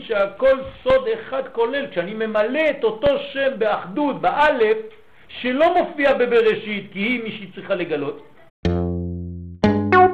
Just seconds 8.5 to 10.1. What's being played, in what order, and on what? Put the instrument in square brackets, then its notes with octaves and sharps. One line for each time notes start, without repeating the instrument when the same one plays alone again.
[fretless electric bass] F2
G2 G#3
[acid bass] F#4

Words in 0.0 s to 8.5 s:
שהכל סוד אחד כולל, כשאני ממלא את אותו שם באחדות, באלף, שלא מופיע בבראשית, כי היא מי שהיא צריכה לגלות,